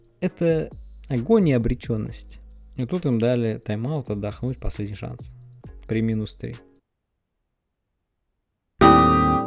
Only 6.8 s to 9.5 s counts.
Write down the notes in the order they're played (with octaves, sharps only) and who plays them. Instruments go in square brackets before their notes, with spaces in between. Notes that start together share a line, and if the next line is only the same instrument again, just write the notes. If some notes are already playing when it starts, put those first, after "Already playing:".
[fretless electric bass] D#2 [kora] A2 G3 D4 [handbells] C4 D#6 [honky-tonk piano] G4